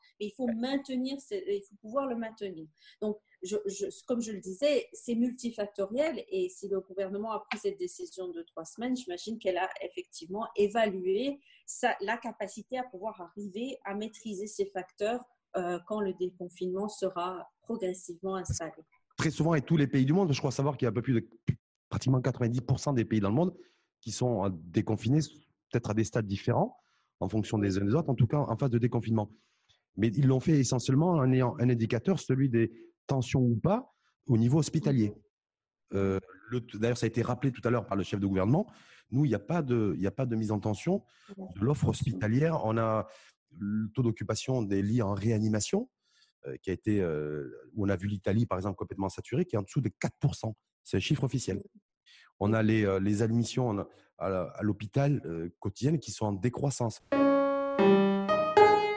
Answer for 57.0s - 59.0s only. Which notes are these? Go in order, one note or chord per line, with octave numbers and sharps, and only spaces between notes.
C#4
G3
D#5
G#4